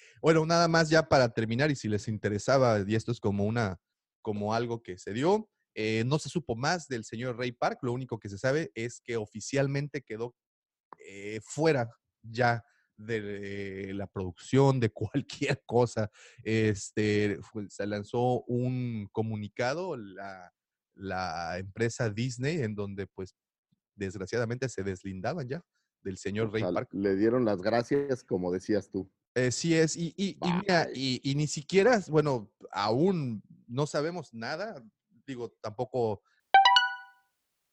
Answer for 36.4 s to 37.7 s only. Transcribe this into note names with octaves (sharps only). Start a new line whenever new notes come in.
G5
B5
F#6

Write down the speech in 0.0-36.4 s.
bueno, nada más ya para terminar y si les interesaba, y esto es como una, como algo que se dio, eh, no se supo más del señor Ray Park, lo único que se sabe es que oficialmente quedó eh, fuera ya de la producción, de cualquier cosa. Este, fue- se lanzó un comunicado, la, la empresa Disney, en donde pues desgraciadamente se deslindaban ya del señor O Ray sea, Park. le dieron las gracias, como decías tú. Eh, sí es, y, y- y mira, y, y ni siquiera, bueno, aún no sabemos nada, digo, tampoco